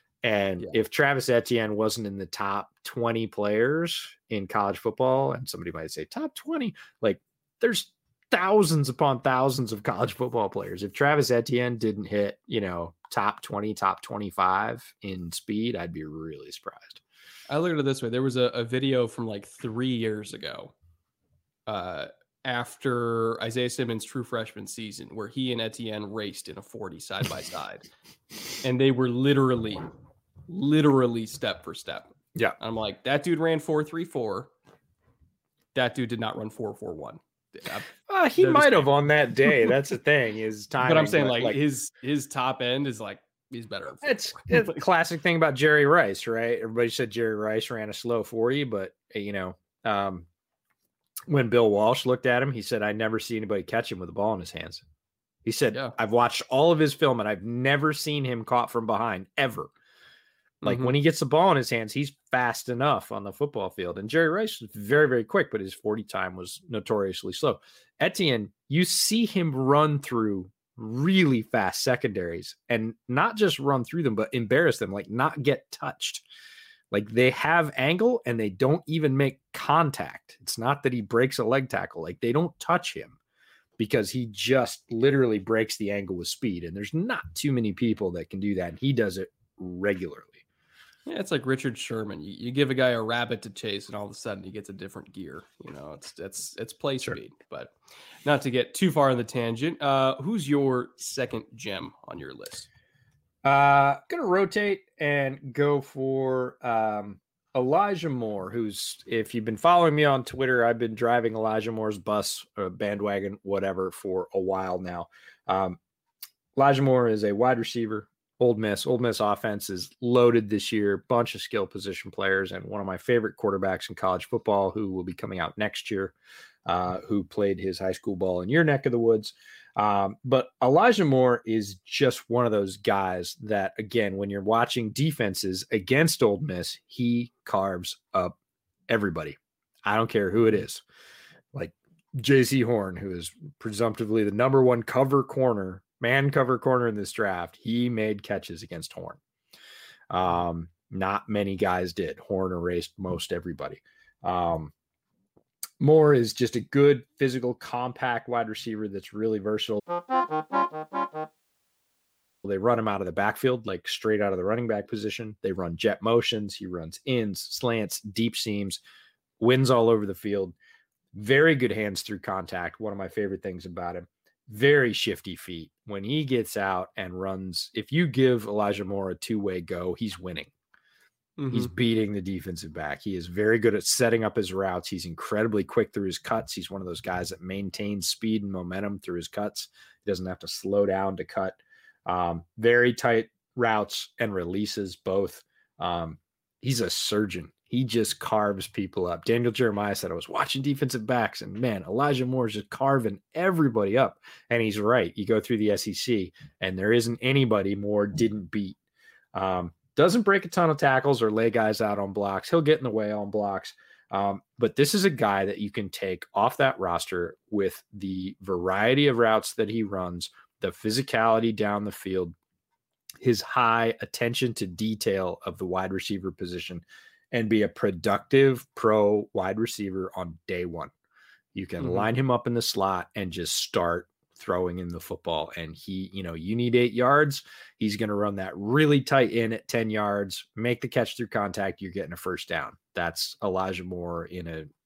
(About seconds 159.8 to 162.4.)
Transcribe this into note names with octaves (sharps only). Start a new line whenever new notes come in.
F3
C4 F4
D#3
G3 C#4 F4
D#3
G3 C#4 F4
D#3